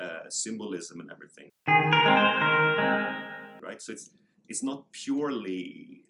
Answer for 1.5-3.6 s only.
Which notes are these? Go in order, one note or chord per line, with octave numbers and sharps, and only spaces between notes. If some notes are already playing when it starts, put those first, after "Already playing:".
D#3 G#4
A#4
G#3 C4
C5
D#3 A#4
G#3 C4